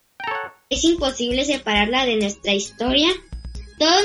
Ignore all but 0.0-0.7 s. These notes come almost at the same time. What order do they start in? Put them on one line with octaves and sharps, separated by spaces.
G5 A#5 A4 C#5 F#5